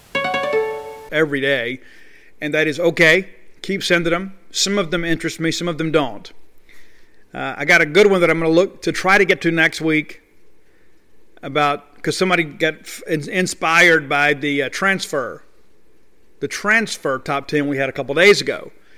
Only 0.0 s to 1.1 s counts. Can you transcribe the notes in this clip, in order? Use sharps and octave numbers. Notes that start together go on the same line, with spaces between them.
C#5
F#5
C#5
D5
A4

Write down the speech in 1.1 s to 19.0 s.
every day, and that is okay, keep sending them. Some of them interest me, some of them don't. Uh, I got a good one that I'm going to look to try to get to next week about because somebody got inspired by the uh, transfer, the transfer top 10 we had a couple days ago